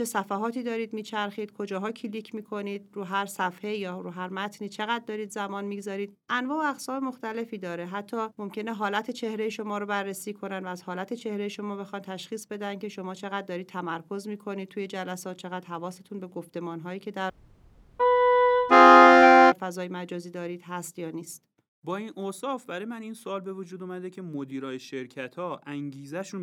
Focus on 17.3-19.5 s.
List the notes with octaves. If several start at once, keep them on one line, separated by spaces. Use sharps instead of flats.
B4
C4 F4 G#4
G5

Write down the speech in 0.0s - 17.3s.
صفحاتی دارید میچرخید کجاها کلیک می‌کنید رو هر صفحه یا رو هر متنی چقدر دارید زمان می‌گذارید. انواع و اقسام مختلفی داره. حتی ممکنه حالت چهره شما رو بررسی کنن و از حالت چهره شما بخوان تشخیص بدن که شما چقدر دارید تمرکز می‌کنید توی جلسات چقدر حواستون به گفتمان که در